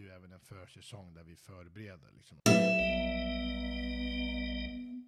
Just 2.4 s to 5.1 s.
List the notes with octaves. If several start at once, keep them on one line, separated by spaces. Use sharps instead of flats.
F#3 E4 G4 B4 C5 E5
A#1 G3 B3 D#5